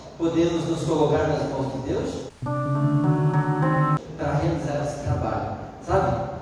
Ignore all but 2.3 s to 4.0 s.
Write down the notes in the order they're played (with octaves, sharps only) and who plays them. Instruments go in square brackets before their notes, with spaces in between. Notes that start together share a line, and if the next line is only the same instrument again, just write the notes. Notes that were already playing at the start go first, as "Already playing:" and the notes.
[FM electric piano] B2
[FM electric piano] C3 [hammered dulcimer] D4
[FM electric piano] C#3
[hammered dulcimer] A3
[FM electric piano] D3
[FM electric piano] D#3 [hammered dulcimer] F#3
[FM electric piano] D3
[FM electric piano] D3 [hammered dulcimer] F#3
[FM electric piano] D#3 [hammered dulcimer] C4
[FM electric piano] D3